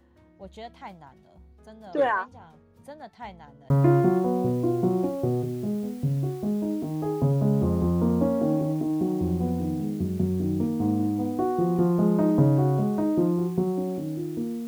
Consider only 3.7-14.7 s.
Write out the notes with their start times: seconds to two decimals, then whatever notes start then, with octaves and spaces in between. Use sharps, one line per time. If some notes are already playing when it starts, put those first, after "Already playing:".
Already playing: C#3
3.84 F4
4.04 F#3
4.24 B3
4.44 B2
4.63 F4
4.83 F#3
5.03 C#4
5.23 B2
5.43 B2
5.63 G#3
5.83 B3
6.03 C#3
6.23 F#4
6.43 G#3
6.62 D#4
6.82 D#3
7.02 G#4
7.22 C#3
7.41 G#3
7.62 F2
7.82 F2
8.02 A#3
8.21 C#4
8.41 D#3
8.61 D#3
8.81 D#3
9.01 F#3
9.20 F2
9.40 B3
9.60 D#3
9.79 G#3
10.00 F#2
10.20 F#2
10.40 D#3
10.60 A#3
10.80 G#2
10.99 D#4
11.19 B3
11.39 F#4
11.58 F3
11.78 F3
11.98 G#3
12.19 D#4
12.38 C#3
12.58 F#4
12.78 G#3
12.98 D#4
13.17 F3
13.37 F#4
13.58 F#3
13.77 C#4
13.97 D#3
14.17 F4
14.37 A#3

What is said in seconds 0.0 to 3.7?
我觉得太难了，真的。对啊，我跟你讲，真的太难了。